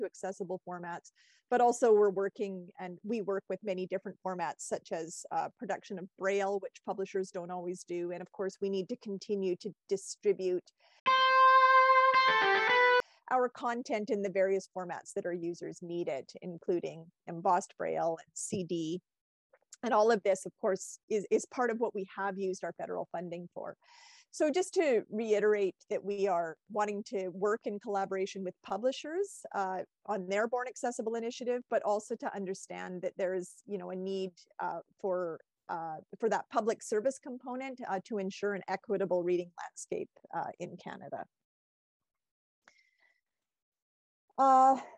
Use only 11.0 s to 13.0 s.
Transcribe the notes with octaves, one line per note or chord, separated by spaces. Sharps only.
C5
C5
A4
G4
A4
B4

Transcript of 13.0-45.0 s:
our content in the various formats that our users needed, including embossed braille and CD. And all of this, of course, is, is part of what we have used our federal funding for. So just to reiterate that we are wanting to work in collaboration with publishers uh, on their Born Accessible initiative, but also to understand that there is, you know, a need uh, for uh, for that public service component uh, to ensure an equitable reading landscape uh, in Canada. Uh,